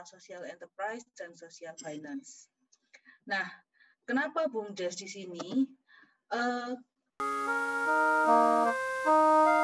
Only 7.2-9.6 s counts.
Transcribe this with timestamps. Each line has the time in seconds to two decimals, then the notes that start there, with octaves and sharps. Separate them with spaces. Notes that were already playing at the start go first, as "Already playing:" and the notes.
Already playing: C#4 G#4
7.47 A#4
7.86 D#4
8.27 A#3
8.65 C5
9.06 D#4
9.46 F5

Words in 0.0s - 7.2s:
social enterprise dan social finance. Nah, Kenapa BUMDes di sini? Uh,